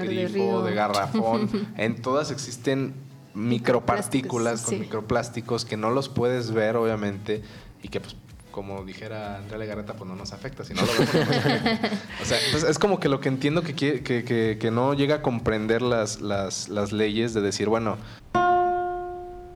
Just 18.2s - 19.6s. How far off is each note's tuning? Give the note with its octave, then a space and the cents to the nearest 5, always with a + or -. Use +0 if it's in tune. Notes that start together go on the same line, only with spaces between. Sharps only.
F4 +35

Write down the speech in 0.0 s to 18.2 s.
grifo, de, garrafón, en todas existen micropartículas con microplásticos que no los puedes ver, obviamente, y que pues como dijera Andrea Legarreta, pues no nos afecta, si no lo vemos. o sea, pues, es como que lo que entiendo que, que, que, que no llega a comprender las, las, las, leyes de decir, bueno,